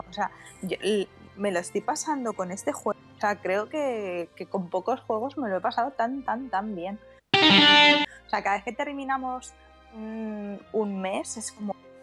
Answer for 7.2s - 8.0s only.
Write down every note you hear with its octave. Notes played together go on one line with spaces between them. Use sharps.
G4
D#4
G3
D4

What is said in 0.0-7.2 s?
O sea, yo me lo estoy pasando con este juego. O sea, creo que, que con pocos juegos me lo he pasado tan, tan, tan bien.